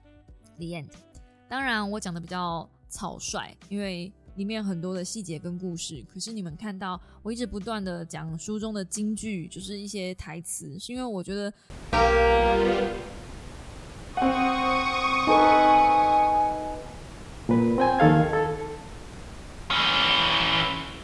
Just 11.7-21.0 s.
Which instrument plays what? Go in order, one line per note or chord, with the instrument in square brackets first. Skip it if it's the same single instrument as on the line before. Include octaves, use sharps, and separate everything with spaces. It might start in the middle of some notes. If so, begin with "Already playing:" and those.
[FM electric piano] B1 [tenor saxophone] A#3 [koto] G4 A#4
[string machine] G3 B3 F4
[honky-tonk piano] C4 F#5 [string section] C#6 D#6
[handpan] D#4 A4 B4 [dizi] G#5
[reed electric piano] A#2 B4
C4 G5 G#5
D#2 D#3 A4 F5 G#6
A4
[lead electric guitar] E3 C#4